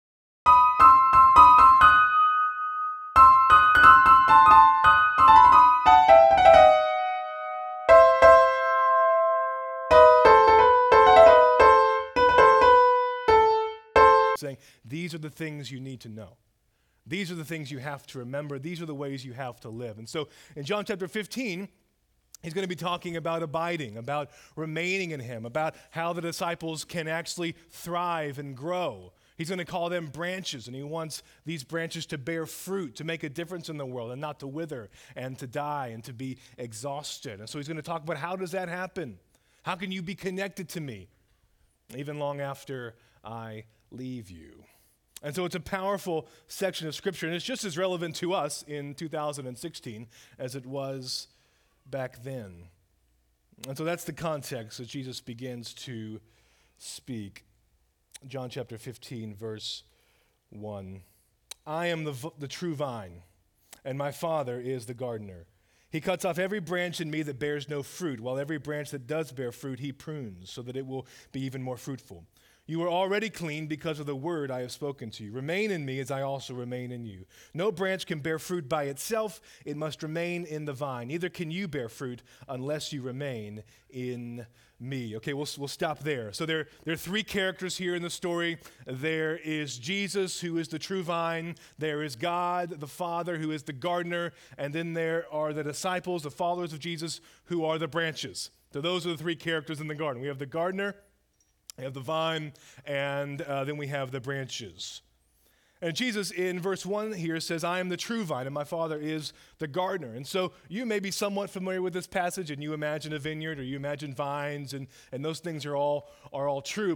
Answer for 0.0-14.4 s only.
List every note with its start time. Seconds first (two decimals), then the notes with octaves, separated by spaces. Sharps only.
0.46 B5 D#6
0.80 C6 E6
1.13 C6 E6
1.36 B5 D#6
1.58 C6 E6
1.81 D#6 F#6
3.16 C6 E6
3.50 D#6 F#6
3.75 F#6
3.83 C6 E6
4.06 C6 E6
4.28 A5 C6
4.46 D#6
4.51 A5 C6
4.84 D#6 F#6
5.18 C6 E6
5.28 A5
5.36 B5
5.44 C6
5.52 B5 D#6
5.86 F#5 A5
6.08 E5 G5
6.31 G5
6.37 F#5
6.45 E5 G5
6.53 D#5 F#5
7.89 C5 E5
8.22 C5 E5
9.91 B4 D#5
10.25 A4 C5
10.47 A4
10.59 B4
10.92 A4 C5
11.07 F#5
11.16 E5
11.26 B4 D#5
11.60 A4 C5
12.16 B4
12.29 B4
12.38 A4 C5
12.61 B4
13.28 A4
13.96 A4 C5